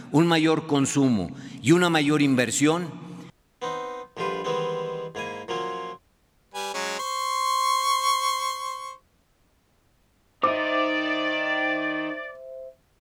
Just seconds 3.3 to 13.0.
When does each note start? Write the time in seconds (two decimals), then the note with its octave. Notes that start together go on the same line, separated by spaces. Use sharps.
3.62 B3 C4 D#4
4.17 A#1 D3 G3 F4 G4 B4
4.44 D#3 E3 G3 G#3 B3 C4
5.15 G#2 A#3 E4 G#5
5.48 A#2 F3 F#3 A#3 C#4
6.54 G3 B4 G#5
6.74 F#3 G#3 C#4
6.99 C5 C6 C#6
10.43 D#3 D#4 C5 D5 E5 D6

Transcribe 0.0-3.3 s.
un mayor consumo y una mayor inversión,